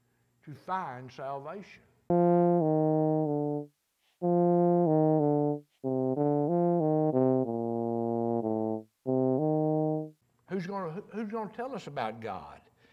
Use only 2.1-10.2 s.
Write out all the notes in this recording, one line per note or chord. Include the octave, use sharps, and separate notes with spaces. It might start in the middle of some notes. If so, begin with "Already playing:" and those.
Already playing: F3
D#3
D3
F3
D#3
D3
C3
D3
F3
D#3
C3
A#2
A2
C3
D#3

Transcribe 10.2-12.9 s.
Who's going to, who's going to tell us about God?